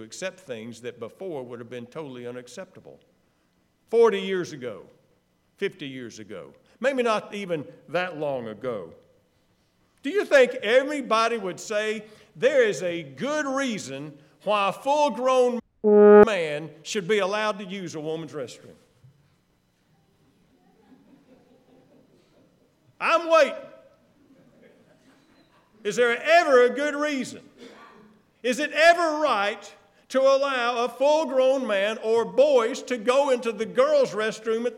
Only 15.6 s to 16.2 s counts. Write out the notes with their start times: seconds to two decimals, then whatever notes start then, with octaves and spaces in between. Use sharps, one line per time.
15.85 G#3